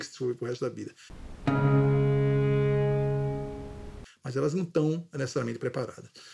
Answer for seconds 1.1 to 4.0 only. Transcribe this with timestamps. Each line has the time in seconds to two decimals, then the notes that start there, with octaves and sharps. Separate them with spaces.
1.47 C#3 G#3